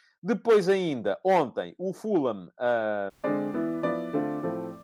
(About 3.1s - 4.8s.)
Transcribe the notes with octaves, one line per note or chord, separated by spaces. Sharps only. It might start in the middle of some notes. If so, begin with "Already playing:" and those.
D3 G#3 C4 D5
E3 B3 E4
F3 B3 E4 D5
D3 A3 C4 F4
A2 F3 A3 C4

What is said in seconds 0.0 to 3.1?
Depois ainda, ontem, o Fulham